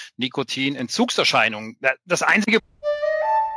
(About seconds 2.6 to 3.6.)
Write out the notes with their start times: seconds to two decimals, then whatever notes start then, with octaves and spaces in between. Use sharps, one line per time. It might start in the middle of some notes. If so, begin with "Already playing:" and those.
2.83 D5
3.02 D#5
3.22 A5